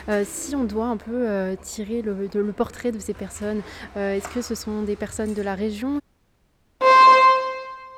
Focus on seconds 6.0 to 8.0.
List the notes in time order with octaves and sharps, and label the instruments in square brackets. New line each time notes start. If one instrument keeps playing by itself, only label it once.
[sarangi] C5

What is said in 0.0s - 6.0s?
si on doit un peu tirer le, le, portrait de ces personnes, est-ce que ce sont des personnes de la région?